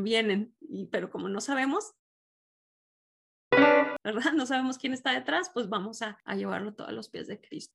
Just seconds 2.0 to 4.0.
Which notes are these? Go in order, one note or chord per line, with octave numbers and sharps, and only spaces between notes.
C#4 D4 B4